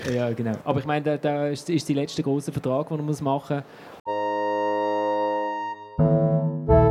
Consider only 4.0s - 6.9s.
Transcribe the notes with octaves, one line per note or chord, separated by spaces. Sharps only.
G#2 A#5
A2 D#3 E3 B3
A#1 D#2 A3 E4 A4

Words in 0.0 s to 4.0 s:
Genau. Ja, genau. Aber ich meine, da, ist, ist der letzte große Vertrag, den er machen muss.